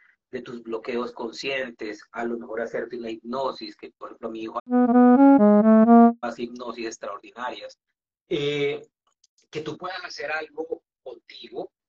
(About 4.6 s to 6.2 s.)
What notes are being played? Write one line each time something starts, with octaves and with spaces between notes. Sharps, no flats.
B3
A#3
B3
C#4
G#3
A3
A#3